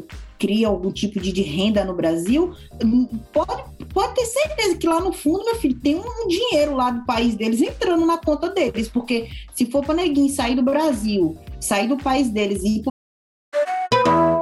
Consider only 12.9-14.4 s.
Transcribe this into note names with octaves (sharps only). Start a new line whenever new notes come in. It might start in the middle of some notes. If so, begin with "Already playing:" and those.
D5
F#5
B4 C5
E2 E4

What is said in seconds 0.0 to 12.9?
criam algum tipo de, de renda no Brasil, hum, pode, pode ter certeza que lá no fundo, meu filho, tem um dinheiro lá do país deles entrando na conta deles. Porque se for pra neguinho sair do Brasil, sair do país deles e ir pro